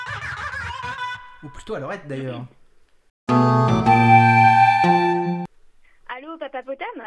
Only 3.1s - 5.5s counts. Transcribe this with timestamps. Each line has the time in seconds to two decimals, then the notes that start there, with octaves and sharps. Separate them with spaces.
3.29 B2 A3 G#4
3.68 A1 F#3 D6
3.86 A#2 G5 A5
4.84 F3